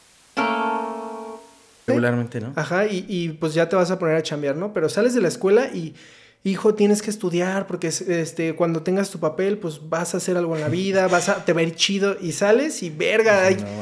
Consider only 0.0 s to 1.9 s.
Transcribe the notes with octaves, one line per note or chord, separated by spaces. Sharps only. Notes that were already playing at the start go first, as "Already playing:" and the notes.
A3 A#3 C#4 A4 A#4